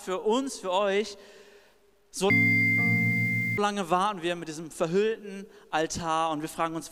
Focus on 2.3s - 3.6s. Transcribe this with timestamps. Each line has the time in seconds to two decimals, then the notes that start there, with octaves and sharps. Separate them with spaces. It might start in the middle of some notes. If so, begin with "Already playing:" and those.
Already playing: A2 F3 A#3 C#4 C7
2.78 A#2 F3 A3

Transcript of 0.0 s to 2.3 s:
für uns, für euch. So